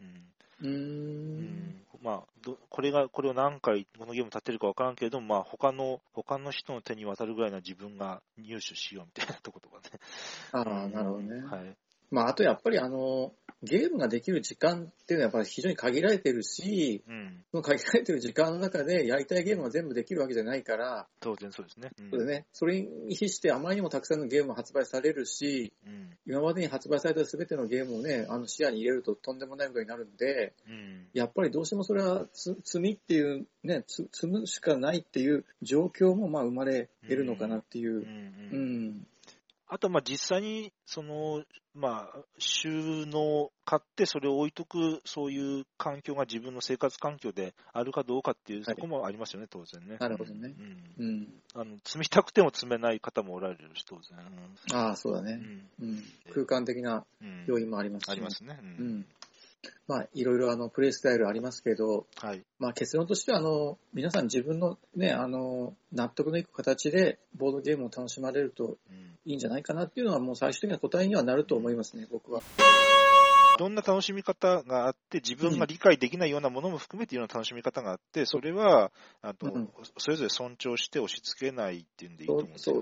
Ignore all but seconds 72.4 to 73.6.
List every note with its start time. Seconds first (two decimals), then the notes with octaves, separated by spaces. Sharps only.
72.58 C#5
73.13 C#5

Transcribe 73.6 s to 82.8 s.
いろんな楽しみ方があって、自分が理解できないようなものも含めていろんな楽しみ方があって、それは、あとうん、それぞれ尊重して押し付けないっていうんでいいとそ思うんですよね。